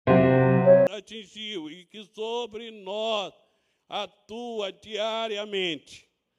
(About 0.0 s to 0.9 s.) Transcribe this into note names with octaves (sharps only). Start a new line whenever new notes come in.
C3 F#3
C#5